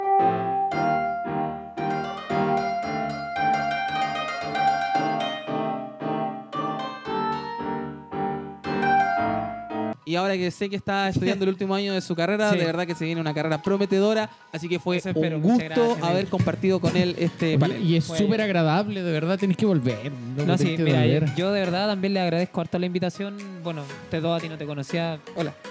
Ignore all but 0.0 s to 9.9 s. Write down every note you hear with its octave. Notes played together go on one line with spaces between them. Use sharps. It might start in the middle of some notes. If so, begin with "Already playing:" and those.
Already playing: G4
A2 F3 A3 C4
D#2 D#3 G3 A#3 F4 F5
D#2 D#3 G3 A#3 F4
D#2 D#3 G3 A#3 F4 G5
F5
D5
D#5
D#2 D#3 G3 A#3 F4 F5
F5
D#2 D3 A3 F5
F5
D#2 D3 A3 G5
F5
G5
D#2 D3 A3 G5
D#5
F5
D#5
F5
D#2 D3 A3 F5
G5
F5
G5
C3 D#3 A3 D4 F5
D#5
C3 D#3 A3 D4
C3 D#3 A3 D4
C3 D#3 A3 D4 D5
C5
D#2 D3 G3 A#3 A4
A#4
D#2 D3 G3 A#3
D#2 D3 G3 A#3
D#2 D3 G3 A#3 C5
G5
F5
A#1 A2 A3 D#4
A2 A3 D#4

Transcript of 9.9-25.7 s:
Y ahora que sé que está estudiando el último año de su carrera, Sí. de verdad que se viene una carrera prometedora. Así que fue espero, un gusto haber compartido con él este Oye, panel. y es súper agradable, de verdad, tenés que volver. loco, No, sí, mira, volver. yo, de verdad también le agradezco harto la invitación. Bueno, ustedes dos a ti no te conocía. Hola.